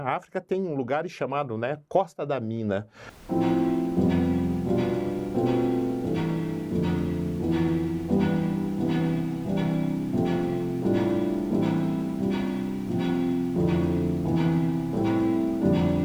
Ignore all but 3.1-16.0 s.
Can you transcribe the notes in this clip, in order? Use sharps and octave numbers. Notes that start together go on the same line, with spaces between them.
A2 F3 C4 E4
F2 C3 G3 B3
B2 G3 D4 F4
B2 A3 C4 F4
G2 E3 A3
F2 D3 A3
F2 E3 B3 E4
G2 E3 G3 B3
C3 E3 B3
C3 E3 G3 D4
C3 F3 A3 C4
A2 G3 D4 F4
A2 E3 G3 C4 E4
C3 G3 D4 F4
C3 F3 C4
F2 D3 A3 C4 E4
C3 E3 B3
A2 G3 C4 E4
F2 D3 G3 D4